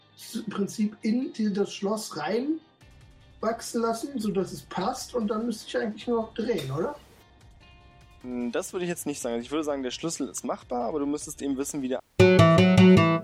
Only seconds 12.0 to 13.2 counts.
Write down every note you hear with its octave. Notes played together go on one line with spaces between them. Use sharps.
F#3
E3
F#3
F#3
E3